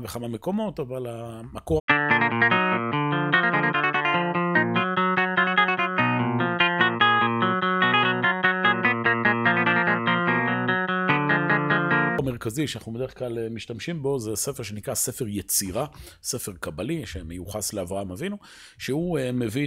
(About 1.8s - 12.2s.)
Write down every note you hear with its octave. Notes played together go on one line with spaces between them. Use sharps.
D3 D4
A#2 D4
A#3
A#2
A#3
F#3 D#4
A#2
D3
F3
F3 F#4
A#3
D3 G#3
A#3
D3 F4
F#4
D3 F#4
F4
F3
F3
A#2 D#4
F#3 F4
F#3
F#3 F#4
F#3 F4
F#4
F#3 G#4
F#4
F#3 F4
B2 D#4
A#2
F3
F3 F4
A#2 F#4
A#2 G#4
A#2
F#3
F#3
B2 F#4
G#4
F#3 F#4
F#3 F4
F#3 F#4
A#2 G#4
A#2 B3
A#2 A#3
A#2 G#3
F3 A#3
B3
F3 D4
A#3
A#2 G#3
F3 A#3
B2 A#3
F#3
F#3
F#3
D3 B3
F3 G#3
D3 G#3
F3 G#3
D3 A#3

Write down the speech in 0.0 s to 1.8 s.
וכמה מקומות, אבל המקור